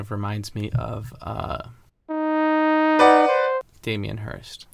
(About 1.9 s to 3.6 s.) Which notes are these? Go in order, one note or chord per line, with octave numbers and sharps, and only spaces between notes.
D#4
B4 D5 F#5
C5